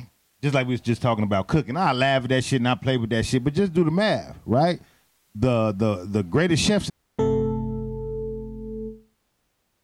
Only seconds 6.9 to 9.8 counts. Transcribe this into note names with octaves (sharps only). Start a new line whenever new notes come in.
G1 C3 A3 A4